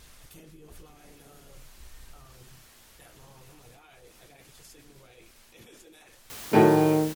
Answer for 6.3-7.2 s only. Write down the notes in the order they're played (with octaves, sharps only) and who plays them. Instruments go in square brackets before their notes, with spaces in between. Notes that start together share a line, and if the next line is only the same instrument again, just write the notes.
[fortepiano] A2 F#3 A3 [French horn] D#3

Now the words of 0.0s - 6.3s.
I can't be offline. Uh, um, that long. I'm like, all right, I gotta get your signal right. And this and that.